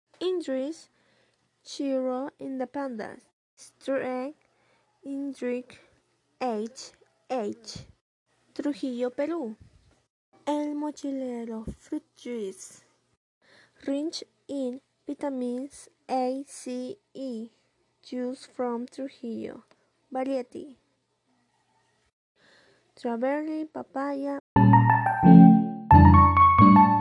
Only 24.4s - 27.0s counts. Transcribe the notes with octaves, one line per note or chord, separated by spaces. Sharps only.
A#2 G3 C#4 A5
A#5
A5
G5
C#3 F3 A3 C#4
F2 C#3 E3 G3 D4 A5
A#5
C#6
C#6
A2 G3 D4 C#6
A5